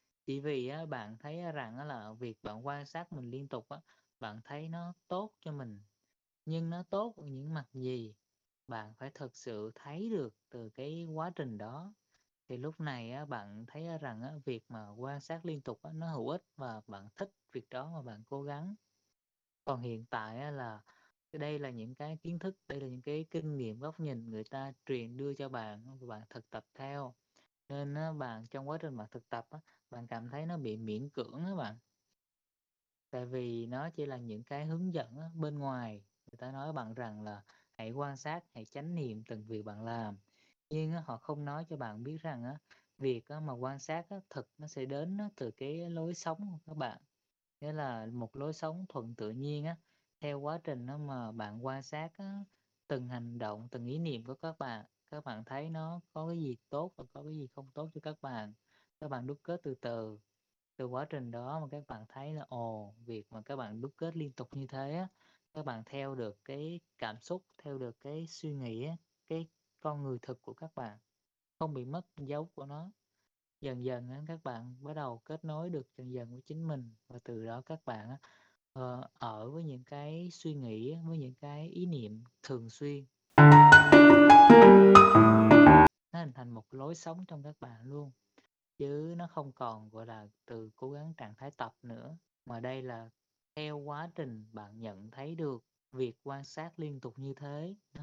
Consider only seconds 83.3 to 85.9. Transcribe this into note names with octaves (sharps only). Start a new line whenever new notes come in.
D3
A#5
F#6
D4
D4
G#5
A#3
G3
D#6
A2
D4
D#2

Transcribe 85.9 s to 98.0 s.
nó hình thành một lối sống trong các bạn luôn. Chứ nó không còn, gọi là, từ cố gắng trạng thái tập nữa, mà đây là theo quá trình bạn nhận thấy được việc quan sát liên tục như thế nó